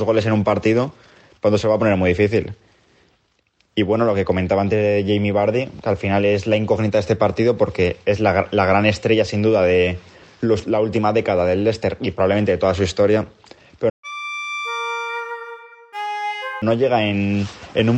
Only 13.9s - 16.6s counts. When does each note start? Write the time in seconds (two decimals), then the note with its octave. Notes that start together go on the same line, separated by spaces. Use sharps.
14.05 D6
14.65 A#4
15.94 G#4 G#5
16.41 C5